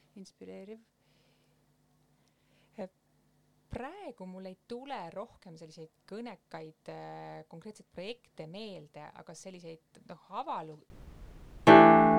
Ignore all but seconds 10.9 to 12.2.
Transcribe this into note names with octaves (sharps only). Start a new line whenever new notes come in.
E3 A3 D4 G4